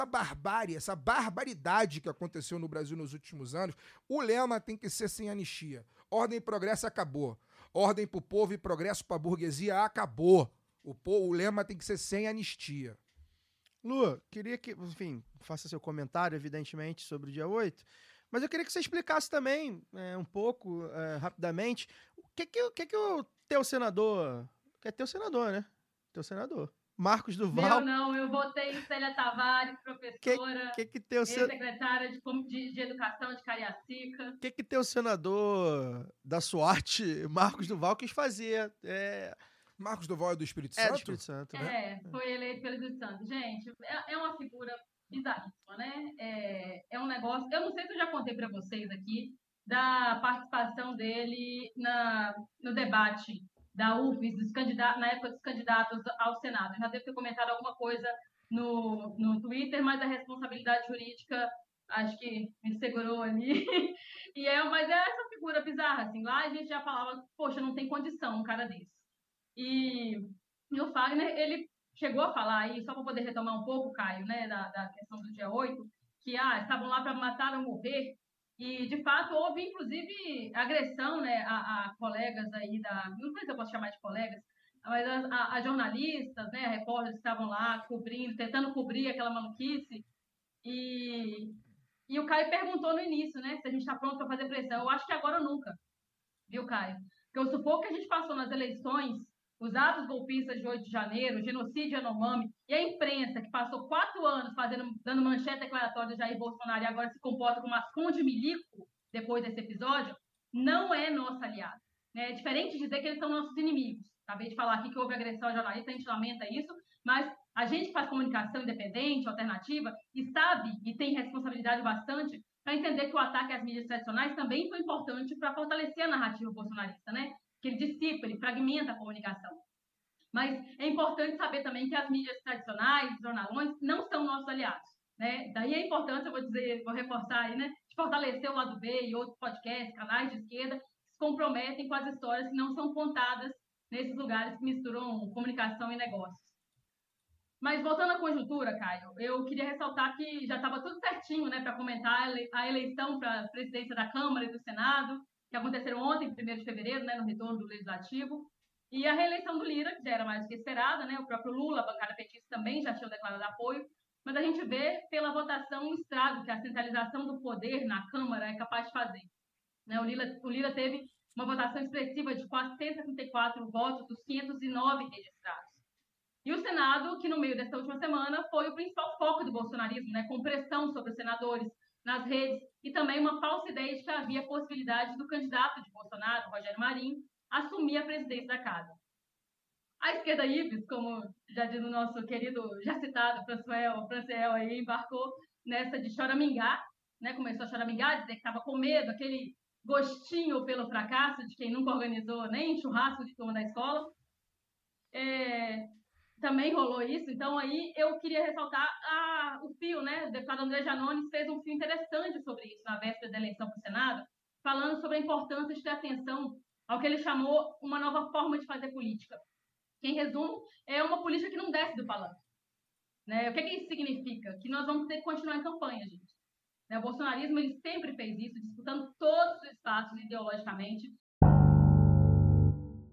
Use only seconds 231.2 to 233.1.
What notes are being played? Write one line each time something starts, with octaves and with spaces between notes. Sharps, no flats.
G1 D2